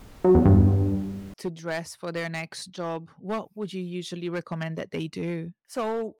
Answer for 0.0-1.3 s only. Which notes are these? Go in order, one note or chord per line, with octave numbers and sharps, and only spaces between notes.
F#3
E2
G2